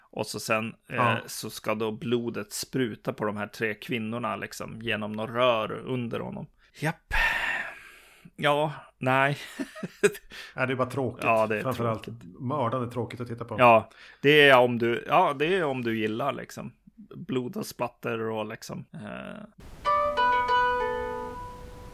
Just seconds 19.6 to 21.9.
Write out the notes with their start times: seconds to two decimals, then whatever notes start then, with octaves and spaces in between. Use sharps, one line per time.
19.85 B3 D5
20.17 B4
20.32 B3
20.48 B4
20.80 A4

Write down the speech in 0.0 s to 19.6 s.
Och så sen eh, Ja. så ska då blodet spruta på de här tre kvinnorna liksom genom något rör under honom. Japp. Ja, nej. Ja, det är bara tråkigt. Ja, det är Framförallt tråkigt. mördaren är tråkigt att titta på. Ja, det är om du, ja, det är om du gillar liksom blod och splatter och liksom eh,